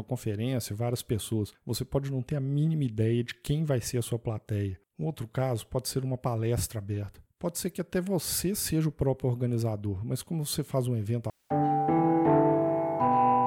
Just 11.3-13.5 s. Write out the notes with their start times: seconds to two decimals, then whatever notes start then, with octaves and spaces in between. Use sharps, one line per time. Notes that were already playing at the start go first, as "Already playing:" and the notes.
11.50 D3 A4 D5 G5
11.88 E3
12.25 D3 G4 E5 A5
12.99 B2 B4 G5 B5